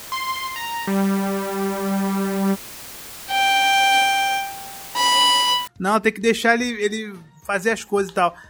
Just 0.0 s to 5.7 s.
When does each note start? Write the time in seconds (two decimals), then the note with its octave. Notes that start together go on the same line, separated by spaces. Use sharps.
0.12 C6
0.56 A#5
0.87 G3
3.31 G5
4.96 B5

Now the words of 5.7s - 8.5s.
Não, tem que deixar ele, ele fazer as coisas e tal.